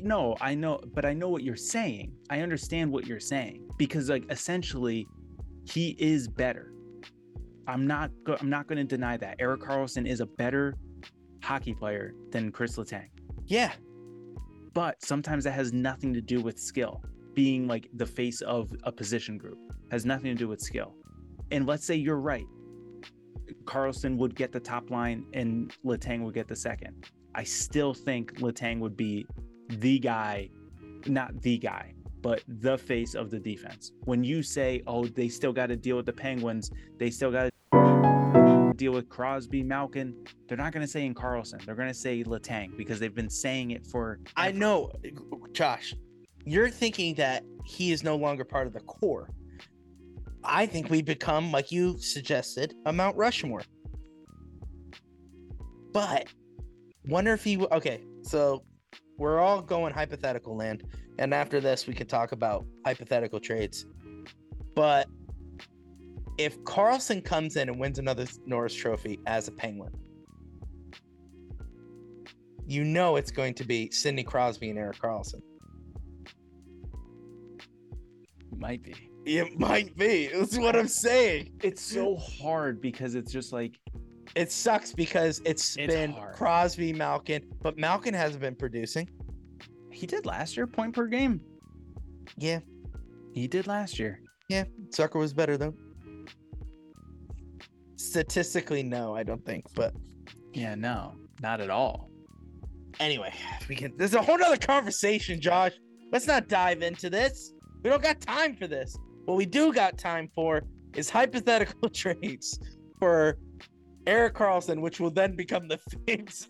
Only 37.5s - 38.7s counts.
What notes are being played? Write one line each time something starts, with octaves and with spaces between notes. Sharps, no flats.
C#3 F#3 B3 D4 B5
G#5
B2 F#3 B3 E4 E5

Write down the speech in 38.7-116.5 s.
deal with Crosby, Malkin, they're not going to say in Karlsson. They're going to say Letang because they've been saying it for. I know, Josh. You're thinking that he is no longer part of the core. I think we become, like you suggested, a Mount Rushmore. But wonder if he. Okay, so we're all going hypothetical land, and after this, we could talk about hypothetical trades. But if Karlsson comes in and wins another Norris Trophy as a Penguin, you know it's going to be Sidney Crosby and Erik Karlsson. Might be. It might be. That's what I'm saying. It's so hard because it's just like It sucks because it's, It's been hard. Crosby, Malkin, but Malkin hasn't been producing. he did last year, point per game. Yeah, He did last year. Yeah. Zucker was better though. Statistically, no, I don't think. But Yeah, no, not at all. anyway, we can. There's a whole nother conversation, Josh. Let's not dive into this. We don't got time for this. What we do got time for is hypothetical trades for Erik Karlsson, which will then become the face